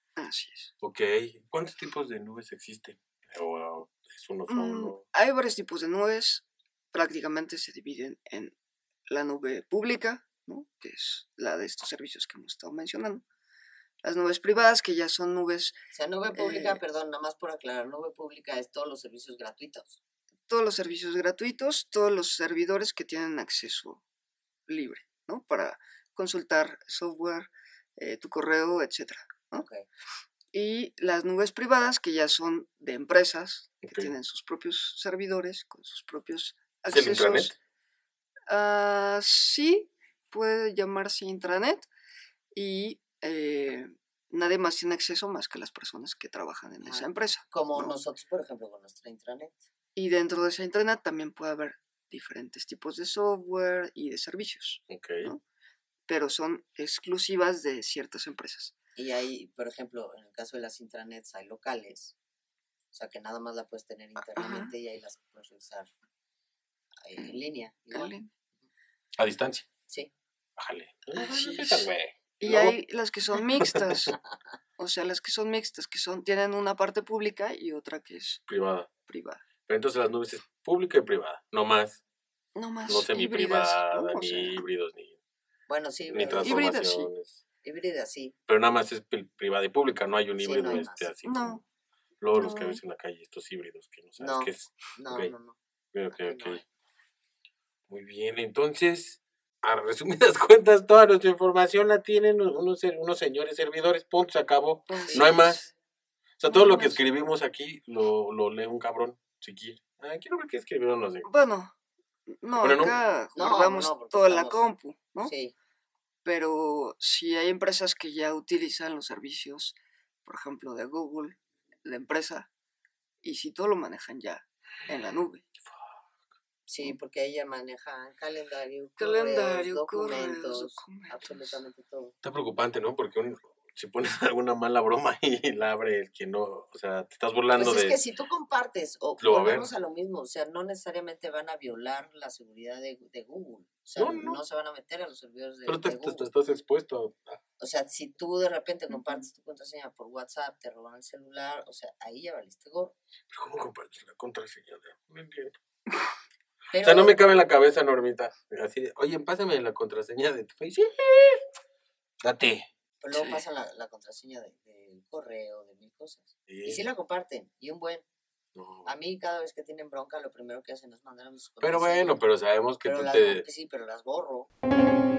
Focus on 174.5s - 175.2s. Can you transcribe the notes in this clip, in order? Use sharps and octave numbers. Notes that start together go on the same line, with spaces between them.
C4
C#4
C4
C#4